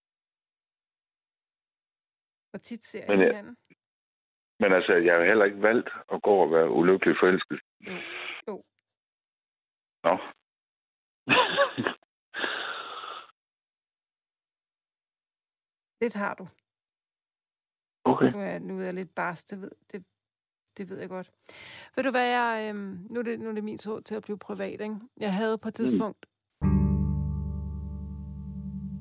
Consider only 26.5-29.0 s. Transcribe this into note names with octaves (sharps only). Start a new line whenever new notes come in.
D2 G2 D3 F#3 G3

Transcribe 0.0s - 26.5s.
Hvor tit ser Men jeg- hinanden? Men altså, jeg har heller ikke valgt at gå og være ulykkelig forelsket. Jo. Jo. Nå. Lidt har du. okay. Nu er, nu er jeg lidt barsk, det ved, det, det ved jeg godt. Ved du hvad, jeg, øhm, nu, er det, nu er det min tur til at blive privat, ikke? Jeg havde på et tidspunkt